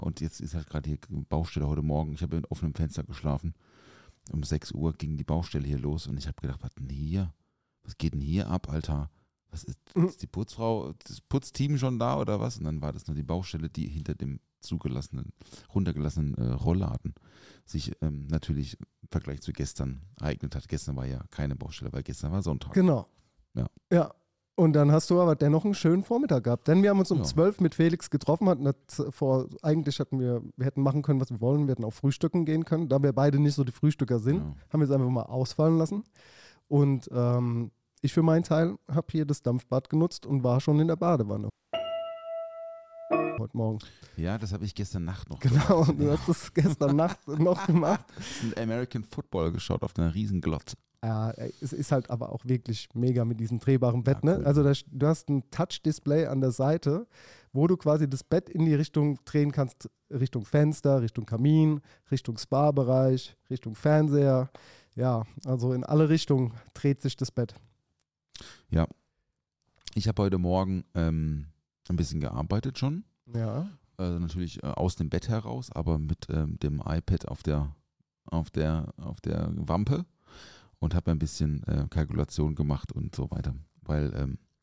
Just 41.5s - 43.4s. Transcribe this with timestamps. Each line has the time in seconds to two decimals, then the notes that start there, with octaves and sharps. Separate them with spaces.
41.73 E5 F7
43.10 D#3 E4 F4 D#5 C#6 D#7